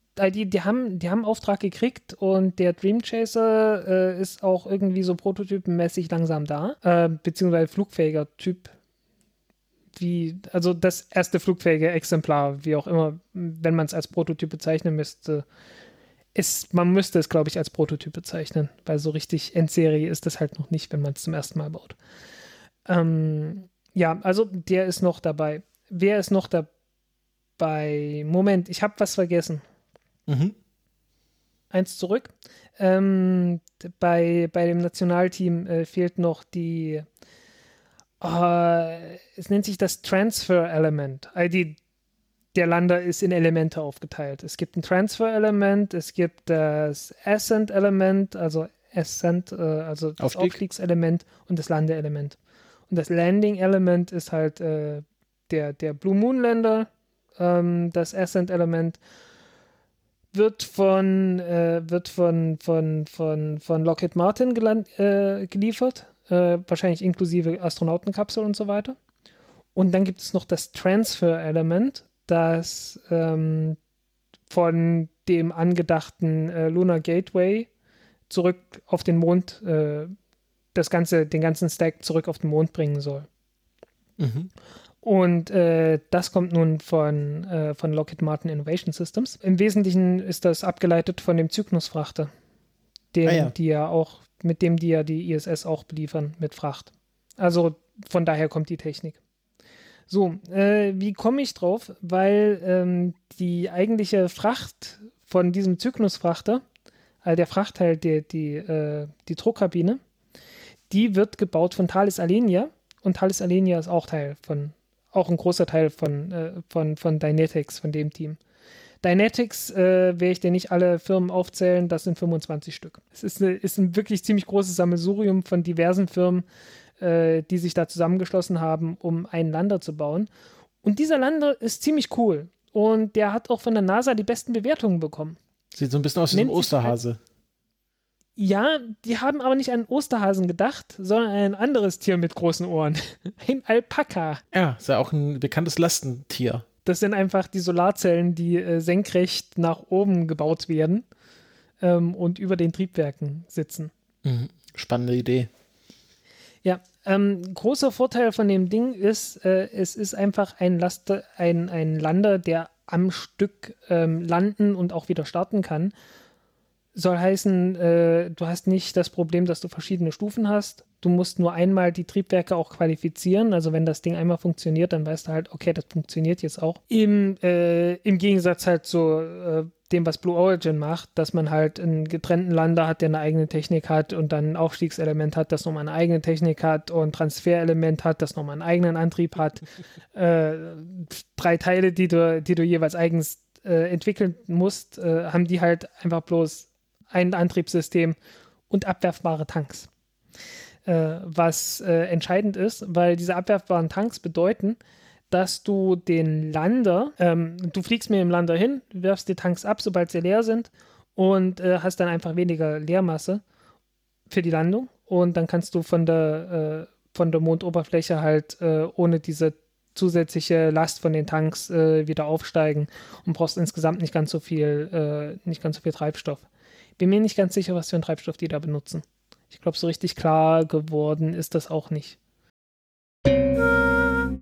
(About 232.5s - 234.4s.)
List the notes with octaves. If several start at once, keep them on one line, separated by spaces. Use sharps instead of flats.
C2 B2 C4 C#5
A#4